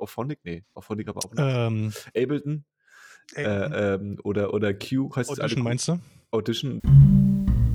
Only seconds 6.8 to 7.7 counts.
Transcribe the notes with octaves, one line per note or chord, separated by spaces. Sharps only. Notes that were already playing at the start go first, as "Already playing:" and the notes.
C#3 G#3
G3
A#1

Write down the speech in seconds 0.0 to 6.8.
Auphonic? Nee, Auphonic aber auch nicht. Ähm, Ableton äh, äh, ähm, oder, oder Q heißt das Audition eine meinst du? Audition,